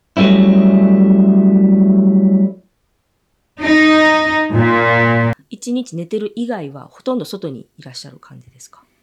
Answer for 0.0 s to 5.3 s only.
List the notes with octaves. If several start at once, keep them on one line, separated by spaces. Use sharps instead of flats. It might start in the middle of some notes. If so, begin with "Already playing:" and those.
F#3 G3 A3 C#4 E4
D#4
A#2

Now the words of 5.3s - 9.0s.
一日寝てる以外はほとんど外にいらっしゃる感じですか？